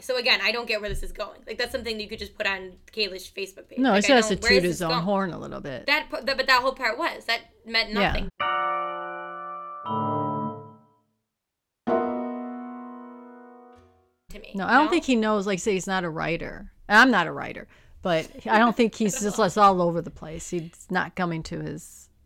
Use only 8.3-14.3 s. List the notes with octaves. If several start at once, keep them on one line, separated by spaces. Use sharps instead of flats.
F3 D5 F#5 A#5 E6 F6
D#2 A2 D3 A3 B5 E6 G7
B3 F4 F#4 A#4 D#5 E5